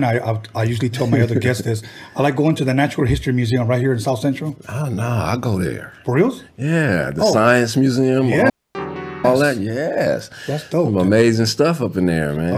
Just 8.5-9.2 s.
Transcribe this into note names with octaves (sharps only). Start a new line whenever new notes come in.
E2 D3 F#3 G4
F#4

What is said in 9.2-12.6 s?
all that. Yes, That's dope. Some amazing stuff up in there, man.